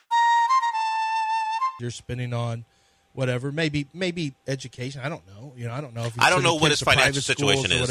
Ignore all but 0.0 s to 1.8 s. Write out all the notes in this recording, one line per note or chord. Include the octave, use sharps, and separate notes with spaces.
A#5
C6
A#5
A5
C6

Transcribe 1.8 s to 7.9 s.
You're spending on whatever, maybe maybe education. I don't know. You know, I don't know if I don't know what his financial situation is.